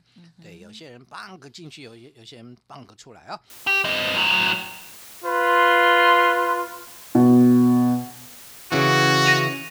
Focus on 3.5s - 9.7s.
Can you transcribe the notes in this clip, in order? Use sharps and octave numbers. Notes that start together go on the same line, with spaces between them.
G4
G2 D#5
A2 F#3
F4 B4 C6
B2
C#3 E3 F#4
A#6 D#7 F7